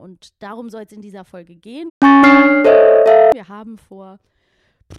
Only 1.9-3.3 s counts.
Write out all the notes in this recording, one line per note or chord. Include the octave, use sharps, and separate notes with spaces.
C#4 G#5 C#6 A6
D4 C#5 F6 C7
A4 C5 C#5 D#5 E5
A4 E5 F5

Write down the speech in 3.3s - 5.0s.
Wir haben vor